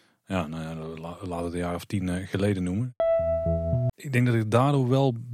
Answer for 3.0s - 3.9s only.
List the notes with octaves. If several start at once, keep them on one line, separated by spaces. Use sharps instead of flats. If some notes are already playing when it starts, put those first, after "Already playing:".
Already playing: E5
E2
E2
B2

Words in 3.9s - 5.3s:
Ik denk dat ik daardoor wel